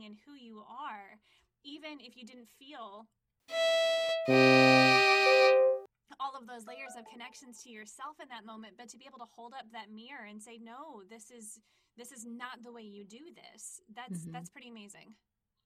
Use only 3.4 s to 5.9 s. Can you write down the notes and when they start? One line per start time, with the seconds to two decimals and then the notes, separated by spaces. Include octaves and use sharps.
3.52 E5
4.29 C3 G4 D#5
5.26 C5